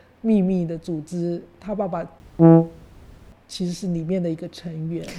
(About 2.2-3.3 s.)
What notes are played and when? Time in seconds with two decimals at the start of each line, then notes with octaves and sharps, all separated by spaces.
2.40 E3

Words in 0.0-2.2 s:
秘密的组织，他爸爸。